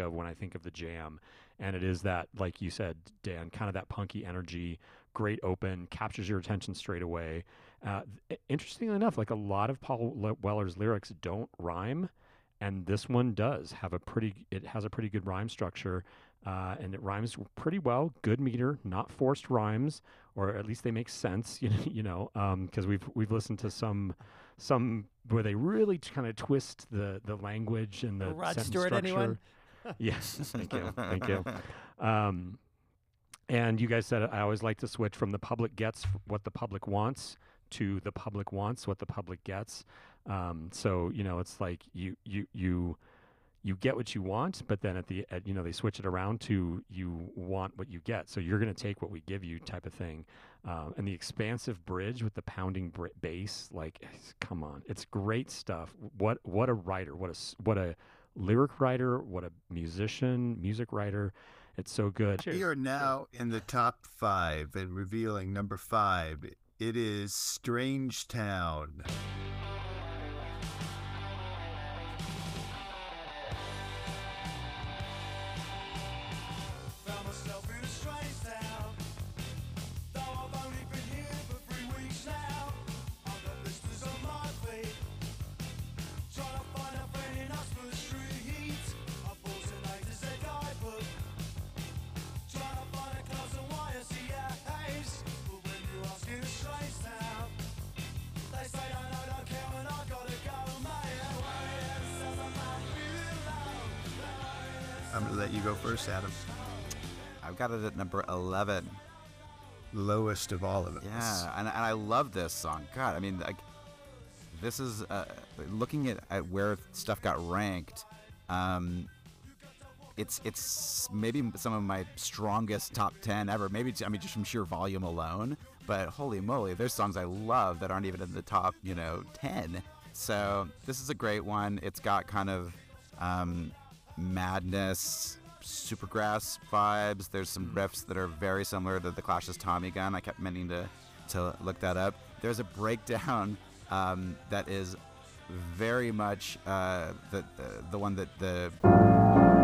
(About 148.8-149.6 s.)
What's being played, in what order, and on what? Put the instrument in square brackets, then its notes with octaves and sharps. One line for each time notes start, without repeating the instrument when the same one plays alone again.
[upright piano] A#1 A2 G3 C#4 F4
A#1 A2 G3 C#4 F4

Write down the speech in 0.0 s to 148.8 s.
of when I think of the jam. And it is that, like you said, Dan, kind of that punky energy, great open, captures your attention straight away. Uh, interestingly enough, like a lot of Paul Weller's lyrics don't rhyme, and this one does have a pretty. It has a pretty good rhyme structure, uh, and it rhymes pretty well. Good meter, not forced rhymes, or at least they make sense. You know, you know, because we've we've listened to some some where they really kind of twist the the language and the Rod sentence Stewart, structure. anyone? yes, thank you, thank you. Um, and you guys said I always like to switch from the public gets what the public wants to the public wants what the public gets. Um, so you know, it's like you you you you get what you want, but then at the at, you know they switch it around to you want what you get. So you're going to take what we give you, type of thing. Um, and the expansive bridge with the pounding br- bass, like come on, it's great stuff. What what a writer, what a what a lyric writer, what a musician, music writer. It's so good. We are now in the top five and revealing number five. It is Strange Town. Let you go first, Adam. I've got it at number 11. Lowest of all of us. Yeah, and, and I love this song. God, I mean, like, this is uh, looking at, at where stuff got ranked. Um, it's it's maybe some of my strongest top ten ever. Maybe I mean just from sheer volume alone. But holy moly, there's songs I love that aren't even in the top, you know, ten. So this is a great one. It's got kind of um, madness, supergrass vibes. There's some riffs that are very similar to the Clash's Tommy Gun. I kept meaning to to look that up. There's a breakdown um, that is very much uh, the, the the one that the